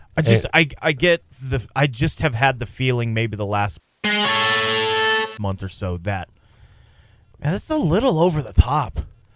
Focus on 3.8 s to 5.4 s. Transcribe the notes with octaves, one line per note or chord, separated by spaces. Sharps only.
G#3
A4 C#5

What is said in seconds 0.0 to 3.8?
I just I I get the I just have had the feeling maybe the last